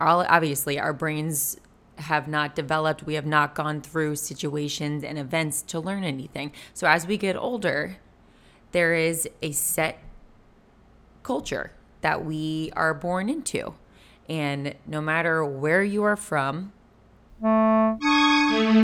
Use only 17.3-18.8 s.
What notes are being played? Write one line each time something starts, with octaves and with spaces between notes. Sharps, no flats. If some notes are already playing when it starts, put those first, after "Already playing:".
A3
D4 C#6 D#6 G#6
A3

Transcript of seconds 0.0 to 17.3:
All, obviously our brains have not developed, we have not gone through situations and events to learn anything. So as we get older, there is a set culture that we are born into. And no matter where you are from,